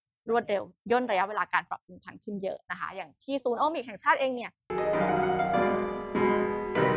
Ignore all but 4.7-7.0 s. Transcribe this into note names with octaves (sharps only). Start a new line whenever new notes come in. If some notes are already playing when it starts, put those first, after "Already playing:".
Already playing: F#2 D#3 G#4 A4
D#5
F#2 D#3 G3
F5
F#5
F#5
F5
B2 G#3 D5
B2 G#3
C3 D#3 G3 B4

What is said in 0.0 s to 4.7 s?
รวดเร็วย่นระยะเวลาการปรับปรุงพันธุ์ขึ้นเยอะนะคะ อย่างที่ศูนย์โอมิกแห่งชาติเองเนี่ย